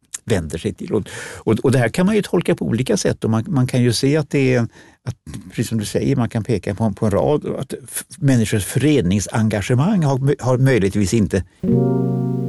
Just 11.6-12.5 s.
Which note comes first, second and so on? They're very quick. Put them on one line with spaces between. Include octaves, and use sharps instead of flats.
F#3 A#3 C3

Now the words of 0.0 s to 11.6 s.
vänder sig till. Och, och, och, det här kan man ju tolka på olika sätt och man, man kan ju se att det är, att, precis som du säger, man kan peka på, på en rad, att människors föreningsengagemang har, har möjligtvis inte,